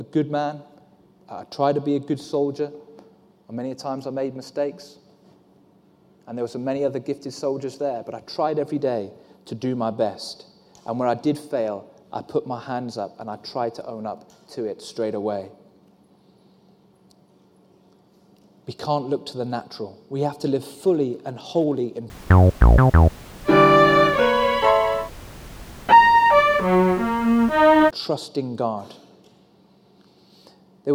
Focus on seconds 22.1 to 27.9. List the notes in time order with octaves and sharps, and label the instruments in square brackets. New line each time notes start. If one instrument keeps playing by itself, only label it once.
[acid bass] F#2
A#1
C3
E2
[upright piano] D3 E3 G3 [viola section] D5
[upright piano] A#3 A#4 B4 [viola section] C#5 B5
[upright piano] A4 E5 C6
[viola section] A#5
D5
F#3
A#3
D#4